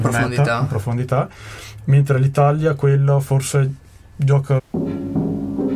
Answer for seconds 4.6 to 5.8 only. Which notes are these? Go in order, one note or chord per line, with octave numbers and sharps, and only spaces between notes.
G#1 G2 F3 G#3 C#4
G#1 G2 F3 G#3 C#4
C#3 G3 C4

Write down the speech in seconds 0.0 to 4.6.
in profondità. Meta, in profondità. Mentre l'Italia quello forse gioca